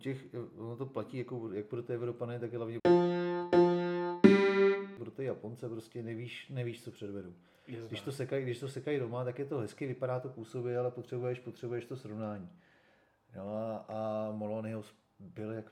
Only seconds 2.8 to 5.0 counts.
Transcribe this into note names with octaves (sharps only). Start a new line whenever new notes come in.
F3
F3
G3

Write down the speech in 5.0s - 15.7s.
pro ty Japonce, prostě nevíš, nevíš co předvedou. Když to, sekají, když to sekají doma, tak je to hezky, vypadá to působí, ale potřebuješ, potřebuješ to srovnání. No a, a Molony ho byl jak